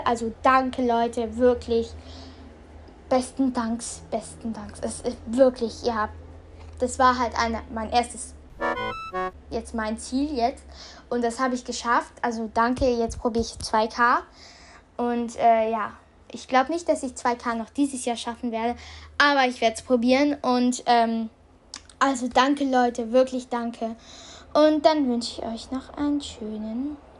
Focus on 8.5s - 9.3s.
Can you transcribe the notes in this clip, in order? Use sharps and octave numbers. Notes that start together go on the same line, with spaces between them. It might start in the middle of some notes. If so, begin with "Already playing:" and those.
B3 E4 A#4 C#5 D5
A2 B4 C6
E6
F#3 F#4 C#5